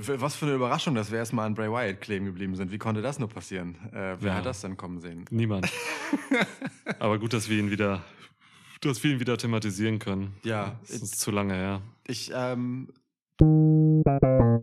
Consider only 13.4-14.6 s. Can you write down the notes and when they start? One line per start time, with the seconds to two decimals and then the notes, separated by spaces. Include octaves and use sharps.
13.41 D#3
14.06 C#3
14.22 C3
14.39 A#2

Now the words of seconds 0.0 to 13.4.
was für eine Überraschung, dass wir erstmal an Bray Wyatt kleben geblieben sind. Wie konnte das nur passieren? Äh, wer Ja. hat das denn kommen sehen? niemand. Aber gut, dass wir ihn wieder, dass wir ihn wieder thematisieren können. Ja. Das ist zu lange her. Ich, ähm,